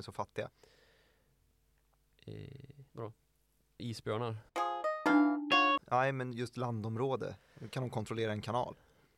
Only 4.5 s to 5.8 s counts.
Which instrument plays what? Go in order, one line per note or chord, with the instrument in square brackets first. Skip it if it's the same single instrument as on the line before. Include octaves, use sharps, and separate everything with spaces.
[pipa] F3 G#4
D#5
[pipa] E3 F#3 F5 [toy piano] D4 D#4
[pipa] F4 F#5 [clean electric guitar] C#5